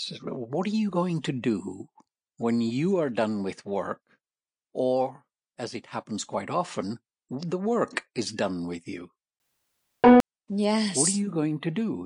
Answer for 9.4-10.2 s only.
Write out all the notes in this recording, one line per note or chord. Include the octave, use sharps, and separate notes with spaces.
B3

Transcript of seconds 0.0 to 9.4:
Says, well, what are you going to do when you are done with work or as it happens quite often, the work is done with you.